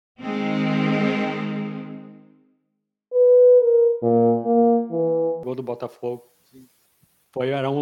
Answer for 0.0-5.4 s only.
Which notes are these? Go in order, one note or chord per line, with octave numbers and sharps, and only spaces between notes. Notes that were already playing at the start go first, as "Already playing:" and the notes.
D#3 G#3 C4
B4
A#4
A#2
A#3
E3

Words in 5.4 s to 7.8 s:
gol do Botafogo. Foi, era um